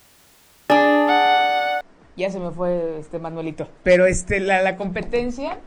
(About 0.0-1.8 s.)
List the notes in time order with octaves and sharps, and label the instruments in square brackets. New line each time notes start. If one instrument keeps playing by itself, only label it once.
[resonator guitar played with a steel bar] D4 G#4 [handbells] D5
[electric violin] F#5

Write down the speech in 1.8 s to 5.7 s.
ya se me fue este Manuelito, pero este la, la competencia